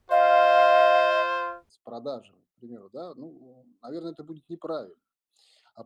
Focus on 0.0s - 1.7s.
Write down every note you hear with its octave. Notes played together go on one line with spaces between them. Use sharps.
F4 C5 D#5 F5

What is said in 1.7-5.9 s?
с продажами, к примеру, да, ну, наверное, это будет неправильно. А